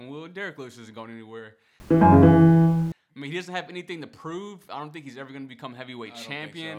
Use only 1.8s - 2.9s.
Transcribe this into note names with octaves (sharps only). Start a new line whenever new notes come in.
E3
F#2
C#3
E3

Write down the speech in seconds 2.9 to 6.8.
I mean, he doesn't have anything to prove. I don't think he's ever gonna become heavyweight I don't think champion.